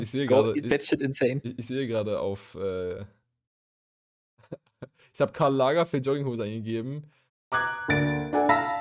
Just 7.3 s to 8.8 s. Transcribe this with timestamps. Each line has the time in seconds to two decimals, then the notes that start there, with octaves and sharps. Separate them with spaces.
7.52 A#5 D6 F#6 G#6
7.88 D2 A#3 D4 A6 D7
8.33 D4 A4 F#5 G#5
8.49 F5 A5 B5 E6 A#6 B6